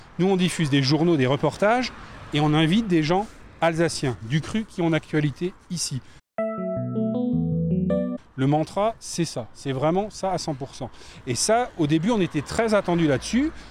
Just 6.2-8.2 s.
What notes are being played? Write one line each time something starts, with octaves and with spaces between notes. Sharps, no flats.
A3 E5
F#3
B2
A3
B3
E2
E2
F#3
B3 D5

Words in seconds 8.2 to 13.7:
Le mantra, c'est ça. C'est vraiment ça à 100%. Et ça, au début, on était très attendu là-dessus.